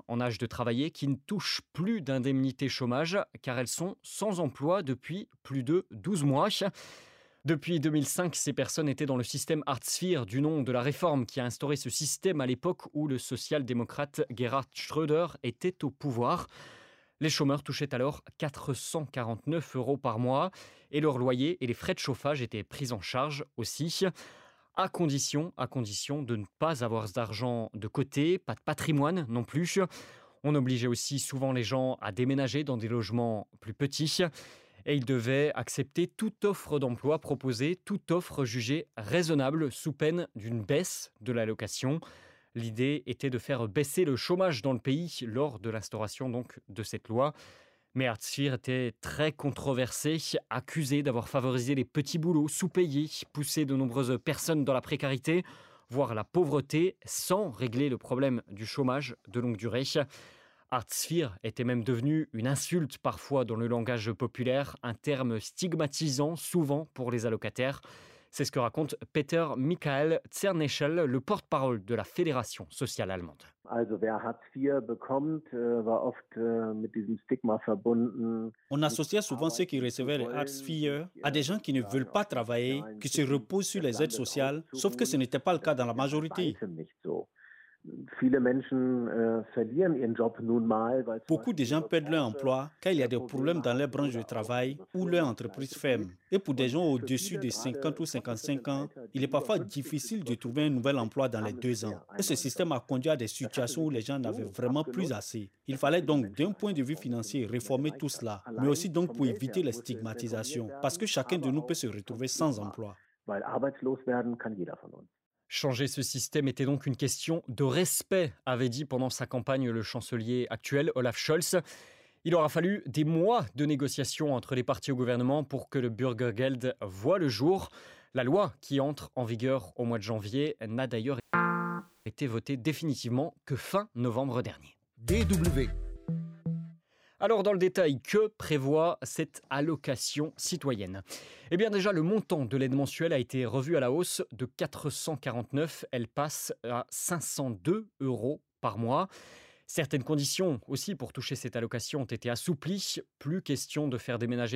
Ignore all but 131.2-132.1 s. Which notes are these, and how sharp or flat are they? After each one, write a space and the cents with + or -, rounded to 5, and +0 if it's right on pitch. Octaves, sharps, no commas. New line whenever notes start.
F3 -15 A#3 -40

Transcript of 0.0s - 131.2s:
en âge de travailler qui ne touchent plus d'indemnité chômage car elles sont sans emploi depuis plus de 12 mois. Depuis 2005, ces personnes étaient dans le système IV, du nom de la réforme qui a instauré ce système à l'époque où le social-démocrate Gerhard Schröder était au pouvoir. Les chômeurs touchaient alors 449 euros par mois et leur loyer et les frais de chauffage étaient pris en charge aussi, à condition, à condition de ne pas avoir d'argent de côté, pas de patrimoine non plus. On obligeait aussi souvent les gens à déménager dans des logements plus petits et ils devaient accepter toute offre d'emploi proposée, toute offre jugée raisonnable sous peine d'une baisse de l'allocation. L'idée était de faire baisser le chômage dans le pays lors de l'instauration donc de cette loi. Mais Hartz était très controversé, accusé d'avoir favorisé les petits boulots sous-payés, poussé de nombreuses personnes dans la précarité, voire la pauvreté, sans régler le problème du chômage de longue durée. Hartz était même devenu une insulte parfois dans le langage populaire, un terme stigmatisant souvent pour les allocataires. C'est ce que raconte Peter Michael Zerneschel, le porte-parole de la Fédération sociale allemande. On associait souvent ceux qui recevaient les Hartz IV à des gens qui ne veulent pas travailler, qui se reposent sur les aides sociales, sauf que ce n'était pas le cas dans la majorité. Beaucoup de gens perdent leur emploi car il y a des problèmes dans leur branche de travail ou leur entreprise ferme. Et pour des gens au-dessus de 50 ou 55 ans, il est parfois difficile de trouver un nouvel emploi dans les deux ans. Et ce système a conduit à des situations où les gens n'avaient vraiment plus assez. Il fallait donc, d'un point de vue financier, réformer tout cela, mais aussi donc pour éviter les stigmatisations, parce que chacun de nous peut se retrouver sans emploi. Changer ce système était donc une question de respect, avait dit pendant sa campagne le chancelier actuel, Olaf Scholz. Il aura fallu des mois de négociations entre les partis au gouvernement pour que le Bürgergeld voie le jour. La loi qui entre en vigueur au mois de janvier n'a d'ailleurs